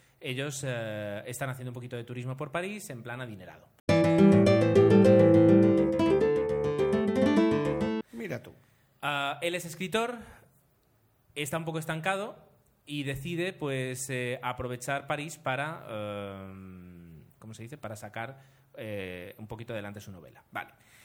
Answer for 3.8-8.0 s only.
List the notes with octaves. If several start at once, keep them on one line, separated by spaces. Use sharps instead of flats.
E3 D5
E3
G3
A2
A2 D5
E3 C5
A2 G4
G3 A4
A2 C5
E3
A2
G3
D3
D2
D2
E4
D2 G4
D3 A4
D2
D2
D3
D2 G4
A3
A3
C4
A3 D4
A3 E4
D3
D2
A3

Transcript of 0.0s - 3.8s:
ellos eh, están haciendo un poquito de turismo por París en plan adinerado.